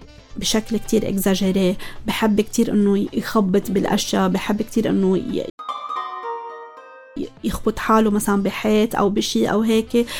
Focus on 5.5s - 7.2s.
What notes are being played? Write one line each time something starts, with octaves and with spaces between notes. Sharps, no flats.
D#6
D5 C6 D6
D#6
F#4 C6 D6
A#4
D#5
C5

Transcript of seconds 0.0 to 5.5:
بشكل كتير اكزاجيري بحب كتير إنه يخبط بالأشياء بحب كتير إنه